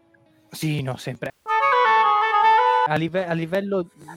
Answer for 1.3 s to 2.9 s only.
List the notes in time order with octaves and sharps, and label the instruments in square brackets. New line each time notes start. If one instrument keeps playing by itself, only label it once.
[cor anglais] A4 [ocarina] D#6
[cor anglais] C#5 [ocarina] D#6
[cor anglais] B4 [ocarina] C#6
[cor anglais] A4
G#4
[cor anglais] A4 [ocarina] A5
[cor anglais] G#4
A4
B4